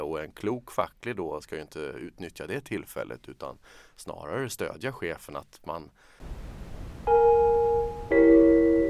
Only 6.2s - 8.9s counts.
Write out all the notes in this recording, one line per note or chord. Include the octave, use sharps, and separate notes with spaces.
A#4 G#5
E4 G4 A#4 C#5 B6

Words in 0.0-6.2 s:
Och en klok facklig då ska ju inte utnyttja det tillfället utan snarare stödja chefen att man